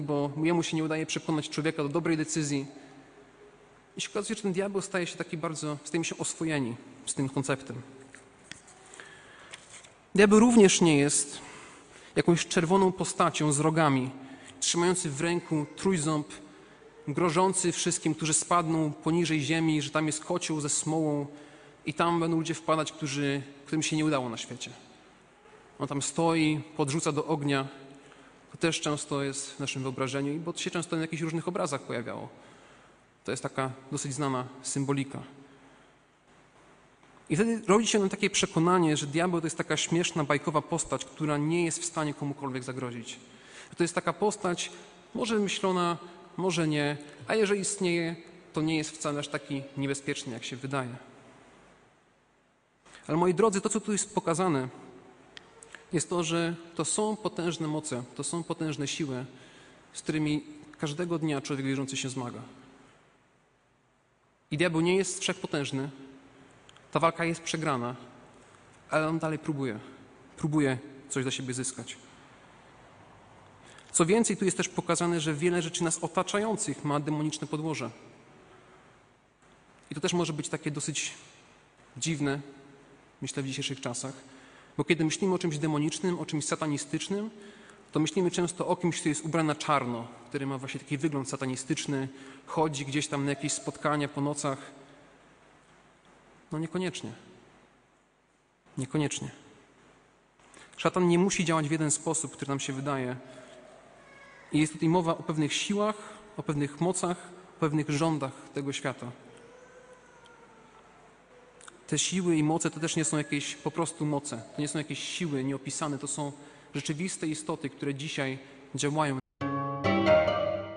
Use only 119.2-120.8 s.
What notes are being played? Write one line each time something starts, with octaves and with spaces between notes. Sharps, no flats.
C#3
G3 E4 C#5
D#2 D#4 F5
D5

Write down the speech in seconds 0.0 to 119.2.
bo jemu się nie udaje przekonać człowieka do dobrej decyzji. I się okazuje, że ten diabeł staje się taki bardzo, stajemy się oswojeni z tym konceptem. Diabeł również nie jest jakąś czerwoną postacią z rogami, trzymający w ręku trójząb, grożący wszystkim, którzy spadną poniżej ziemi, że tam jest kocioł ze smołą i tam będą ludzie wpadać, którzy, którym się nie udało na świecie. On tam stoi, podrzuca do ognia. To też często jest w naszym wyobrażeniu, bo to się często na jakichś różnych obrazach pojawiało. To jest taka dosyć znana symbolika. I wtedy rodzi się nam takie przekonanie, że diabeł to jest taka śmieszna, bajkowa postać, która nie jest w stanie komukolwiek zagrozić. To jest taka postać, może myślona, może nie, a jeżeli istnieje, to nie jest wcale aż taki niebezpieczny, jak się wydaje. Ale moi drodzy, to co tu jest pokazane, jest to, że to są potężne moce, to są potężne siły, z którymi każdego dnia człowiek wierzący się zmaga. I diabeł nie jest wszechpotężny, ta walka jest przegrana, ale on dalej próbuje. Próbuje coś dla siebie zyskać. Co więcej, tu jest też pokazane, że wiele rzeczy nas otaczających ma demoniczne podłoże. I to też może być takie dosyć dziwne, myślę, w dzisiejszych czasach, bo kiedy myślimy o czymś demonicznym, o czymś satanistycznym, to myślimy często o kimś, kto jest ubrany na czarno, który ma właśnie taki wygląd satanistyczny, chodzi gdzieś tam na jakieś spotkania po nocach. No niekoniecznie. Niekoniecznie. Szatan nie musi działać w jeden sposób, który nam się wydaje. I jest tutaj mowa o pewnych siłach, o pewnych mocach, o pewnych rządach tego świata. Te siły i moce to też nie są jakieś po prostu moce. To nie są jakieś siły nieopisane. To są rzeczywiste istoty, które dzisiaj działają